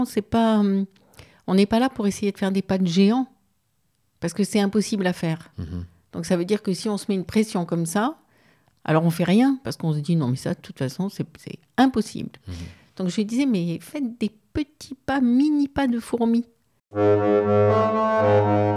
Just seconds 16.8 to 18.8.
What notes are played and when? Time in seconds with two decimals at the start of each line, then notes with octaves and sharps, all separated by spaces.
16.94 G#2
17.18 G#2
17.43 G#2
17.67 A3
17.93 A3
18.17 G#2
18.43 G#2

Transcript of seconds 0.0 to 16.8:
C'est pas, on n'est pas là pour essayer de faire des pas de géant, parce que c'est impossible à faire. Mm-hmm. Donc ça veut dire que si on se met une pression comme ça, alors on fait rien parce qu'on se dit non mais ça de toute façon c'est impossible. Mhm. Donc je lui disais mais faites des petits pas, mini pas de fourmi.